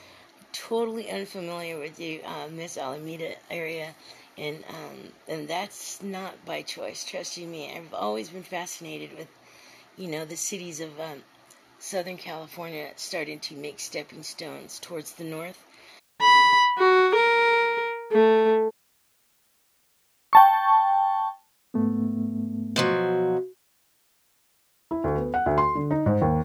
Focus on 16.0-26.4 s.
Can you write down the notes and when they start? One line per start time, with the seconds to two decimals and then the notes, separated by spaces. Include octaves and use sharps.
16.22 B5
16.78 F#4
17.15 A#4
18.12 A3
20.33 G5 A5 C#6
21.74 G#2 A3 B3
22.76 B2 F3 F#3
24.91 E4
25.04 D2
25.16 B3
25.34 F#5
25.46 D2
25.58 C6
25.75 D3
25.91 D#4
26.06 G#2
26.22 D#2